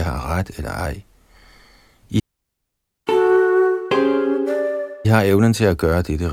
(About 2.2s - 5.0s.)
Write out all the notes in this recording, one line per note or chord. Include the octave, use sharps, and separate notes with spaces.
F#4 A4
C#4 G4 G#4 C5
D5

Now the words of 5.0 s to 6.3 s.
har evnen til at gøre dette